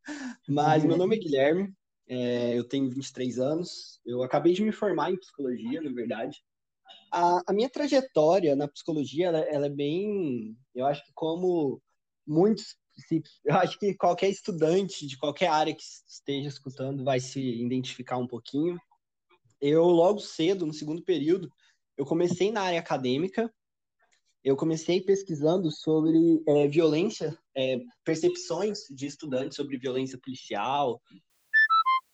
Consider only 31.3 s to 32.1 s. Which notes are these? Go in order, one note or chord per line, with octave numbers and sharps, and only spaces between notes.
A6
E6
C6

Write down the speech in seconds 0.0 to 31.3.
Mas meu nome é Guilherme, é, eu tenho 23 anos, eu acabei de me formar em psicologia, na verdade. A, a minha trajetória na psicologia, ela, ela, é bem. Eu acho que, como muitos. Eu acho que qualquer estudante de qualquer área que esteja escutando vai se identificar um pouquinho. Eu, logo cedo, no segundo período, eu comecei na área acadêmica, eu comecei pesquisando sobre é, violência, é, percepções de estudantes sobre violência policial,